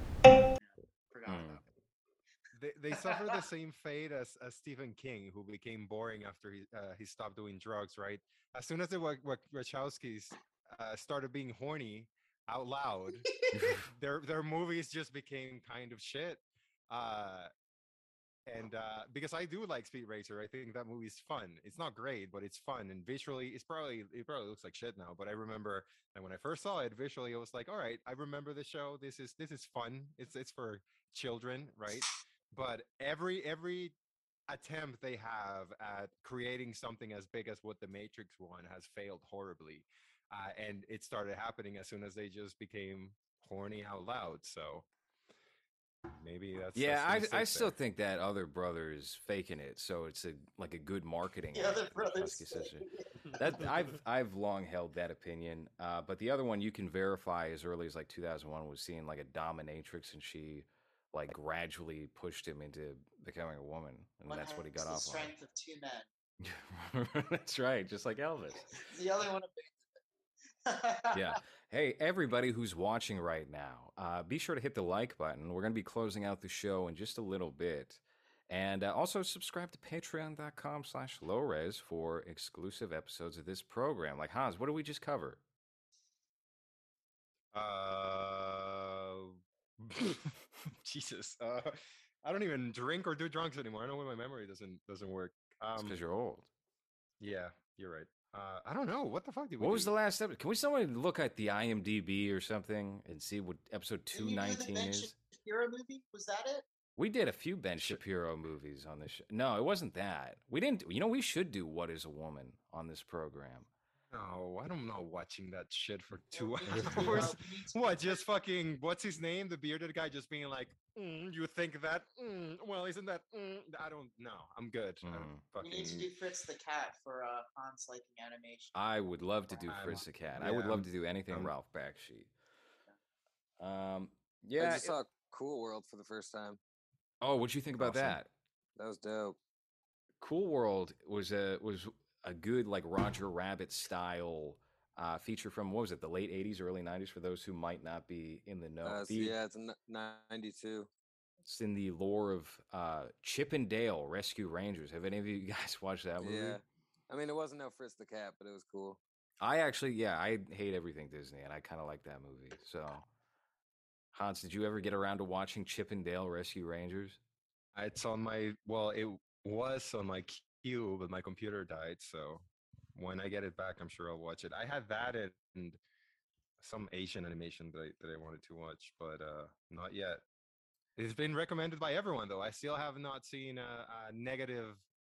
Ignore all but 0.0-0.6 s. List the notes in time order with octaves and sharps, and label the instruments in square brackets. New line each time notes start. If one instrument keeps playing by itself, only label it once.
[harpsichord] C4